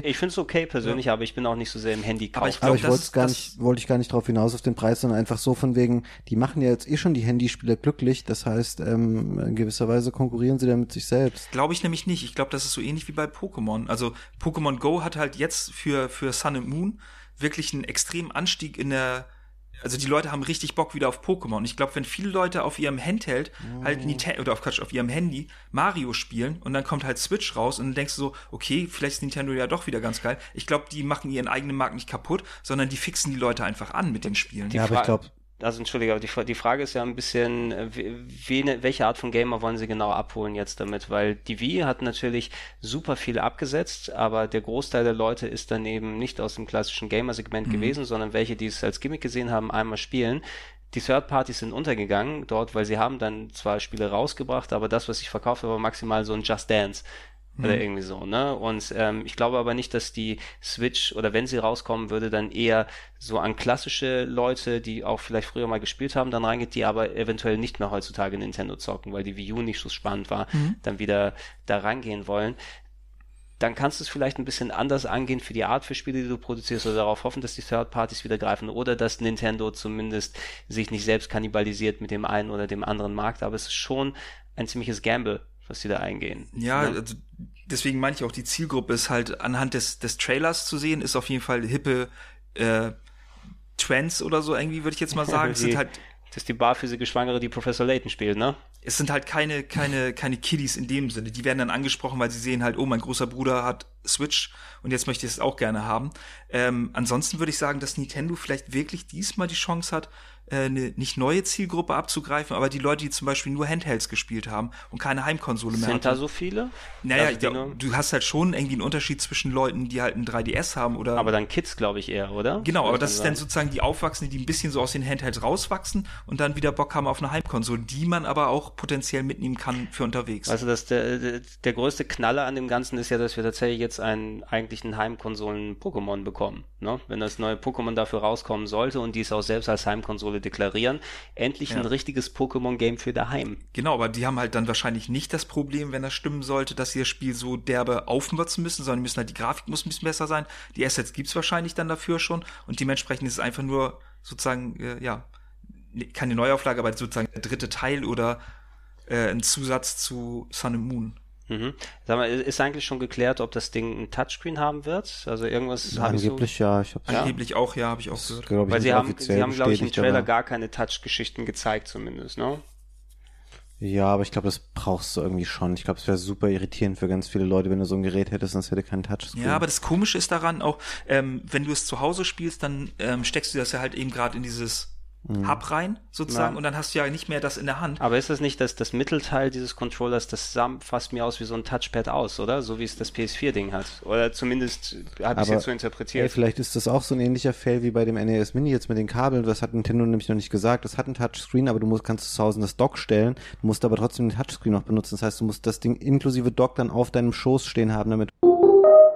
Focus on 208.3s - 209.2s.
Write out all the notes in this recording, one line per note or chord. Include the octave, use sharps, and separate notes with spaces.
F4
G4
D#5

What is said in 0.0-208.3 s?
ich finde es okay persönlich, aber ich bin auch nicht so sehr im Handy Aber ich kaufen. glaub, Aber ich wollte gar nicht, wollte ich gar nicht drauf hinaus auf den Preis, sondern einfach so von wegen, die machen ja jetzt eh schon die Handyspieler glücklich. Das heißt, ähm, in gewisser Weise konkurrieren sie damit sich selbst. Glaube ich nämlich nicht. Ich glaube, das ist so ähnlich wie bei Pokémon. Also Pokémon Go hat halt jetzt für, für Sun and Moon wirklich einen extremen Anstieg in der, also die Leute haben richtig Bock wieder auf Pokémon. Und ich glaube, wenn viele Leute auf ihrem Handheld halt Nintendo, oder auf Quatsch, auf ihrem Handy Mario spielen und dann kommt halt Switch raus und dann denkst du so, okay, vielleicht ist Nintendo ja doch wieder ganz geil. Ich glaube, die machen ihren eigenen Markt nicht kaputt, sondern die fixen die Leute einfach an mit den Spielen. Ja, aber ich glaube, Also entschuldige, aber die, die Frage ist ja ein bisschen, äh, wen, welche Art von Gamer wollen sie genau abholen jetzt damit? Weil die Wii hat natürlich super viel abgesetzt, aber der Großteil der Leute ist dann eben nicht aus dem klassischen Gamer-Segment gewesen, sondern welche, die es als Gimmick gesehen haben, einmal spielen. Die Third Parties sind untergegangen dort, weil sie haben dann zwar Spiele rausgebracht, aber das, was ich verkauft habe, war maximal so ein Just Dance. Oder irgendwie so, ne? Und ähm, ich glaube aber nicht, dass die Switch oder wenn sie rauskommen würde, dann eher so an klassische Leute, die auch vielleicht früher mal gespielt haben, dann reingeht, die aber eventuell nicht mehr heutzutage Nintendo zocken, weil die Wii U nicht so spannend war, dann wieder da rangehen wollen. Dann kannst du es vielleicht ein bisschen anders angehen für die Art für Spiele, die du produzierst, oder darauf hoffen, dass die Third Parties wieder greifen oder dass Nintendo zumindest sich nicht selbst kannibalisiert mit dem einen oder dem anderen Markt. Aber es ist schon ein ziemliches Gamble, was sie da eingehen. Ja, Ne? also deswegen meine ich auch, die Zielgruppe ist halt anhand des, des Trailers zu sehen, ist auf jeden Fall hippe äh, Trends oder so irgendwie, würde ich jetzt mal sagen. Es sind halt, Das ist die barfüßige Schwangere, die Professor Layton spielt, ne? es sind halt keine, keine, keine Kiddies in dem Sinne. Die werden dann angesprochen, weil sie sehen halt, oh, mein großer Bruder hat Switch und jetzt möchte ich es auch gerne haben. Ähm, ansonsten würde ich sagen, dass Nintendo vielleicht wirklich diesmal die Chance hat, äh, eine nicht neue Zielgruppe abzugreifen, aber die Leute, die zum Beispiel nur Handhelds gespielt haben und keine Heimkonsole mehr Sind da so viele? Naja, Also ja, du hast halt schon irgendwie einen Unterschied zwischen Leuten, die halt ein 3DS haben oder aber dann Kids, glaube ich, eher, oder? Genau, aber das ist dann sagen. sozusagen die Aufwachsenden, die ein bisschen so aus den Handhelds rauswachsen und dann wieder Bock haben auf eine Heimkonsole, die man aber auch potenziell mitnehmen kann für unterwegs. Also das, der, der größte Knaller an dem Ganzen ist ja, dass wir tatsächlich jetzt einen eigentlichen Heimkonsolen-Pokémon bekommen. Ne? Wenn das neue Pokémon dafür rauskommen sollte und die es auch selbst als Heimkonsole deklarieren, endlich Ja. ein richtiges Pokémon-Game für daheim. Genau, aber die haben halt dann wahrscheinlich nicht das Problem, wenn das stimmen sollte, dass sie das Spiel so derbe aufmürzen müssen, sondern die müssen halt, die Grafik muss ein bisschen besser sein, die Assets gibt's wahrscheinlich dann dafür schon und dementsprechend ist es einfach nur sozusagen, äh, ja, ne- keine Neuauflage, aber sozusagen der dritte Teil oder äh, ein Zusatz zu Sun and Moon. Mhm. Sag mal, ist eigentlich schon geklärt, ob das Ding ein Touchscreen haben wird? Also irgendwas so, Angeblich ja, ich hab's Angeblich auch, ja, habe ich auch gehört. ich, weil sie haben, sie haben glaube ich im Trailer gar keine Touch-Geschichten gezeigt zumindest, ne? Ja, aber ich glaube, das brauchst du irgendwie schon. Ich glaube, es wäre super irritierend für ganz viele Leute, wenn du so ein Gerät hättest und es hätte keinen Touchscreen. Ja, aber das Komische ist daran auch, ähm, wenn du es zu Hause spielst, dann ähm, steckst du das ja halt eben gerade in dieses Hub rein, sozusagen, Ja. und dann hast du ja nicht mehr das in der Hand. Aber ist das nicht das, das Mittelteil dieses Controllers, das sah fast mir aus wie so ein Touchpad aus, oder? So wie es das PS4-Ding hat. Oder zumindest habe ich es jetzt so Ey, interpretiert. vielleicht ist das auch so ein ähnlicher Fail wie bei dem NES Mini jetzt mit den Kabeln. Das hat Nintendo nämlich noch nicht gesagt. Das hat ein Touchscreen, aber du musst, kannst zu Hause das Dock stellen. Du musst aber trotzdem den Touchscreen noch benutzen. Das heißt, du musst das Ding inklusive Dock dann auf deinem Schoß stehen haben, damit